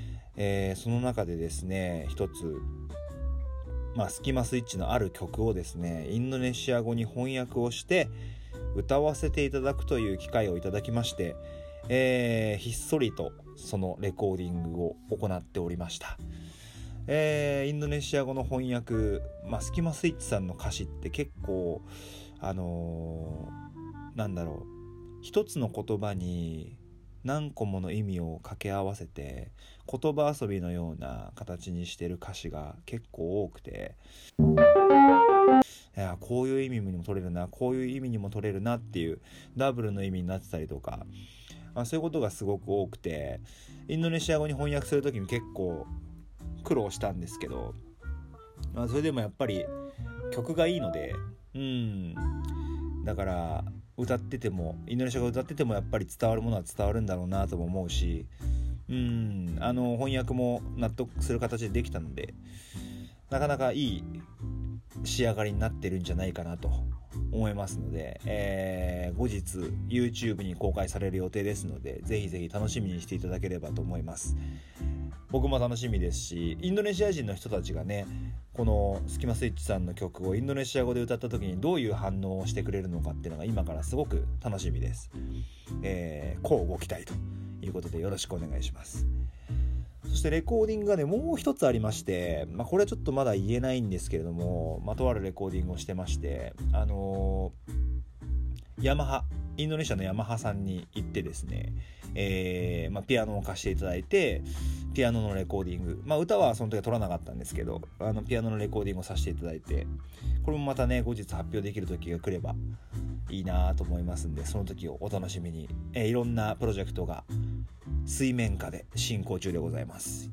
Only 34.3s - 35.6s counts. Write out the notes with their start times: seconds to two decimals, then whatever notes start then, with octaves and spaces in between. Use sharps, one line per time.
34.39 D#2
34.57 D5
34.75 G4
34.90 C#4
35.08 A#4
35.29 G4
35.48 C4